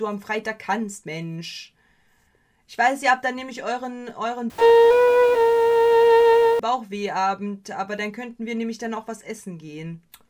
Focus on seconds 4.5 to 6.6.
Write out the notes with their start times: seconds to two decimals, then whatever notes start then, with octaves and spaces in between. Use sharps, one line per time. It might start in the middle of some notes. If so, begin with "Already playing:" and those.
4.60 A#4
4.91 B4
5.38 A#4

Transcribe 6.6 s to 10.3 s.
Bauchwehabend, aber dann könnten wir nämlich dann auch was essen gehen.